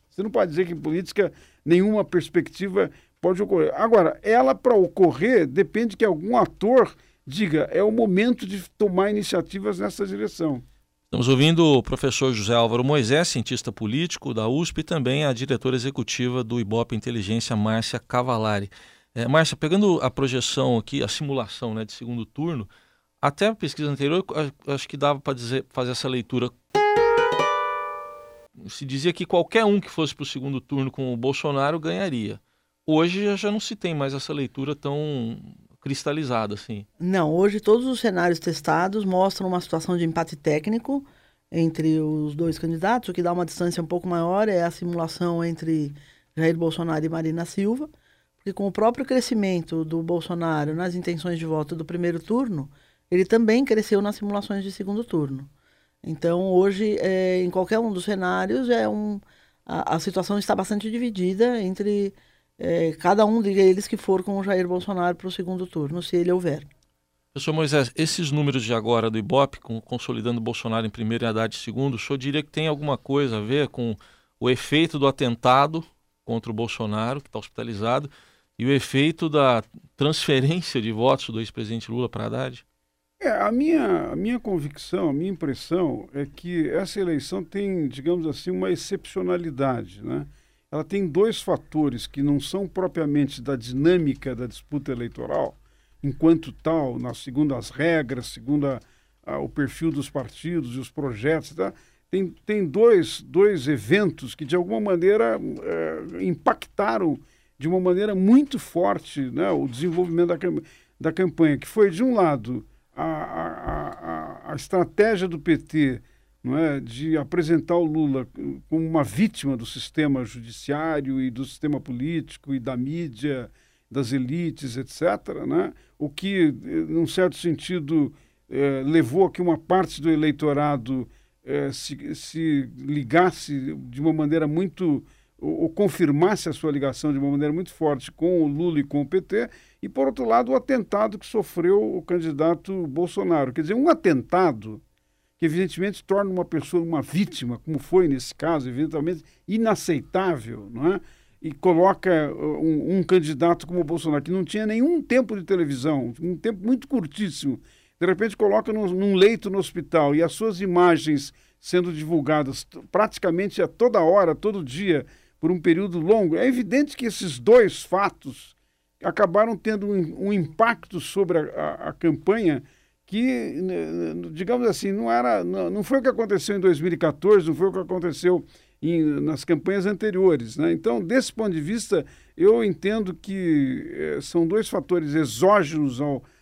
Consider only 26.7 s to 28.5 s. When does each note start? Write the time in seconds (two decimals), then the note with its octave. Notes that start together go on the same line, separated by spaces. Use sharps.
26.75 G#4
26.96 A#4
27.17 B4
27.32 D#5
27.39 D5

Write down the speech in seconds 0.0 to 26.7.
Você não pode dizer que em política nenhuma perspectiva pode ocorrer. Agora, ela para ocorrer depende que algum ator diga é o momento de tomar iniciativas nessa direção. Estamos ouvindo o professor José Álvaro Moisés, cientista político da USP, e também a diretora executiva do Ibope Inteligência, Márcia Cavalari. É, Márcia, pegando a projeção aqui, a simulação né, de segundo turno, até a pesquisa anterior, acho que dava para fazer essa leitura.